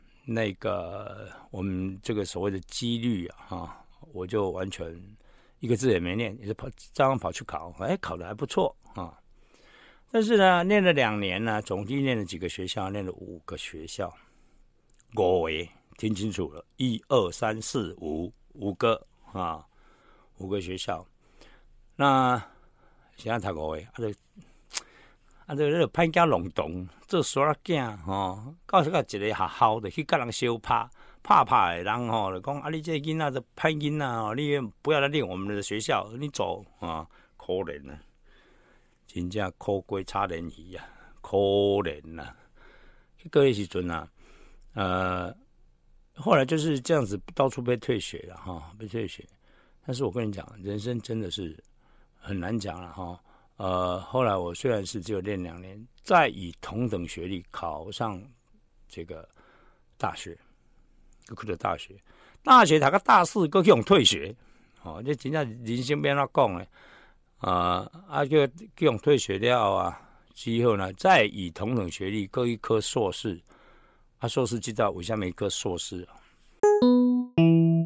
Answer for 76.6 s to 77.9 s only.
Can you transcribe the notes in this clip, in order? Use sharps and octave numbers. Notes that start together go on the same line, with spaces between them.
G#4
B3
E3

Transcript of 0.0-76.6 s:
那个我们这个所谓的几率啊，我就完全。一个字也没念，也是跑照样跑去考，哎，考的还不错啊。但是呢，念了两年呢，总计念了几个学校，念了五个学校。五位听清楚了，一二三四五五个啊，五个学校。那现在读五位，啊，这啊，这这潘家龙洞做耍囝吼，到时个一个学校的去跟人相拍。怕怕的人吼，讲啊，你这囡仔的叛囡仔，你不要来念我们的学校，你走啊，可怜啊，真正可贵差人意啊，可怜呐。个时阵啊，呃，后来就是这样子，到处被退学了哈，被退学。但是我跟你讲，人生真的是很难讲了哈。呃，后来我虽然是只有练两年，再以同等学历考上这个大学。各去了大学，大学他个大四，各用退学，哦，这真正人生变哪讲呢？啊，啊，就各用退学了啊，之后呢，再以同等学历各一科硕士，啊，硕士知道为什么一个硕士？